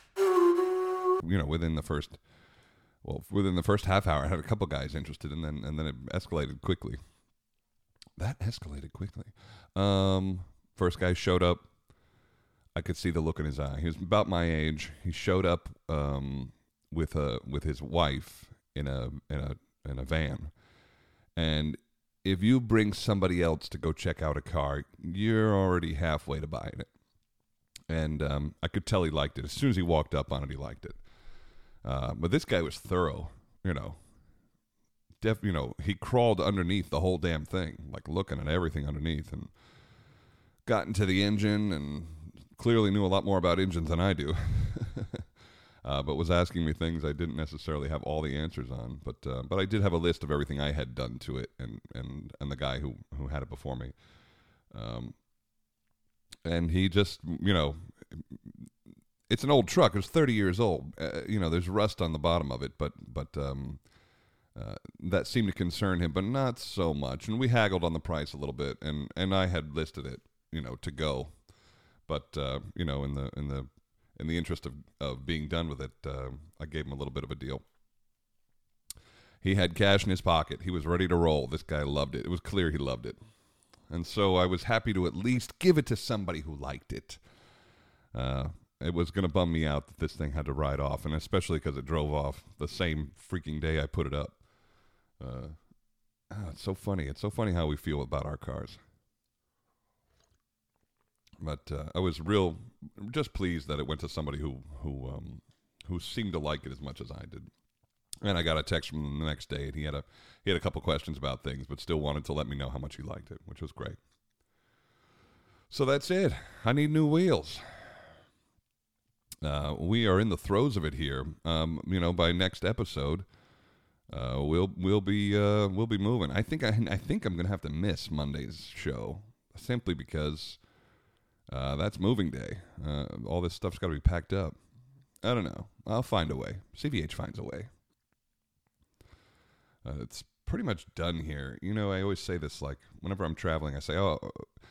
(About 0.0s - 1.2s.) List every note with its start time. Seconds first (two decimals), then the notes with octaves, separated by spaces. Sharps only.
0.18 G4
0.27 F#4
0.36 F4
0.56 F#4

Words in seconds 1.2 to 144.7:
you know, within the first, well, within the first half hour, I had a couple guys interested, and then and then it escalated quickly. That escalated quickly. Um, first guy showed up. I could see the look in his eye. He was about my age. He showed up um, with a with his wife in a in a in a van. And if you bring somebody else to go check out a car, you're already halfway to buying it. And um, I could tell he liked it. As soon as he walked up on it, he liked it. Uh, but this guy was thorough, you know. Def, you know, he crawled underneath the whole damn thing, like looking at everything underneath, and got into the engine, and clearly knew a lot more about engines than I do. uh, but was asking me things I didn't necessarily have all the answers on. But uh, but I did have a list of everything I had done to it, and and and the guy who who had it before me. Um, and he just you know, it's an old truck. It's thirty years old. Uh, you know, there's rust on the bottom of it, but but um, uh, that seemed to concern him, but not so much. And we haggled on the price a little bit, and and I had listed it, you know, to go. But uh, you know, in the in the in the interest of, of being done with it, uh, I gave him a little bit of a deal. He had cash in his pocket. He was ready to roll. This guy loved it. It was clear he loved it. And so I was happy to at least give it to somebody who liked it. Uh, it was going to bum me out that this thing had to ride off, and especially because it drove off the same freaking day I put it up. Uh, oh, it's so funny. It's so funny how we feel about our cars. But uh, I was real, just pleased that it went to somebody who who um, who seemed to like it as much as I did. And I got a text from him the next day, and he had a he had a couple questions about things, but still wanted to let me know how much he liked it, which was great. So that's it. I need new wheels. Uh, we are in the throes of it here. Um, you know, by next episode, uh, we'll we'll be uh, we'll be moving. I think I I think I'm gonna have to miss Monday's show simply because uh, that's moving day. Uh, all this stuff's got to be packed up. I don't know. I'll find a way. CVH finds a way. Uh, it's pretty much done here. You know, I always say this like whenever I'm traveling, I say, "Oh,